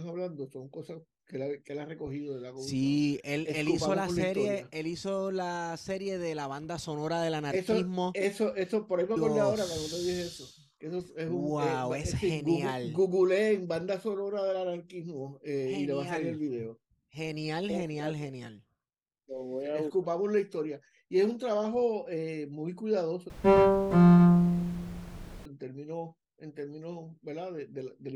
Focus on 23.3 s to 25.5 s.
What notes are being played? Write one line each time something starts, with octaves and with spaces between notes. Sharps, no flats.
G3
F3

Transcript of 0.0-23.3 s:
hablando son cosas que, la, que él ha recogido de la Sí, él, él hizo la serie, él hizo la serie de la banda sonora del anarquismo. Eso, eso, por ahí me acordé ahora cuando te dije eso. Eso es, un, wow, eh, es, genial. Google, en banda sonora del anarquismo eh, y le va a salir el video. Genial, genial, genial. Escupamos la historia. Y es un trabajo eh, muy cuidadoso